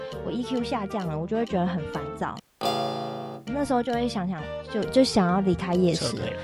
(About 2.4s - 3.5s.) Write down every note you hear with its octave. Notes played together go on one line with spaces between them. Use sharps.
A1 C#3 F5